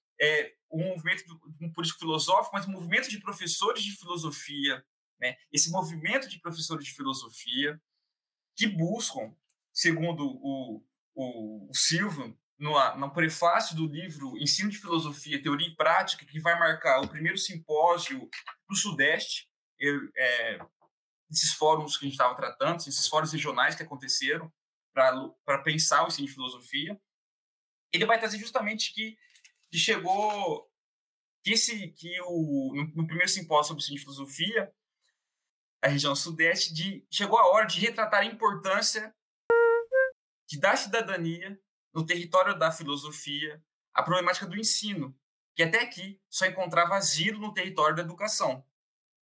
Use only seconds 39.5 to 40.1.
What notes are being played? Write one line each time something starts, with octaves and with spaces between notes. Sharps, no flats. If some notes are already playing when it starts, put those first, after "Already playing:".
Already playing: A#4
C5